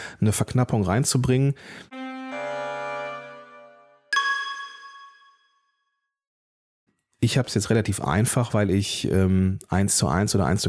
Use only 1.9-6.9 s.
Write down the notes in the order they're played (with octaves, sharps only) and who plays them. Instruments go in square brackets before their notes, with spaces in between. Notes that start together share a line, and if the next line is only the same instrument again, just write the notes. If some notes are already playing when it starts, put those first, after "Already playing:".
[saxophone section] C4
C#3 B3 D5
[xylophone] C#6 G#6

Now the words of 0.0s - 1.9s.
eine Verknappung reinzubringen.